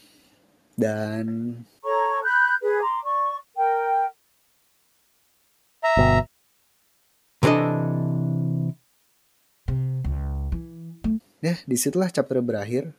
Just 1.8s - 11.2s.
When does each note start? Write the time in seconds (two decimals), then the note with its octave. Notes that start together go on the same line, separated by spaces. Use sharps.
1.84 A4 C#5 A#5 C#6
2.23 B5 F#6 G6
2.62 G#4 B4
2.82 A#5 C6 D6
3.04 D5 C#6
3.56 A#4 G5
5.83 E5 A#5
5.97 G1 B2
7.43 C3 E3 D4 A4 D#5
9.68 C3
10.04 C#2
10.52 E3
11.04 A3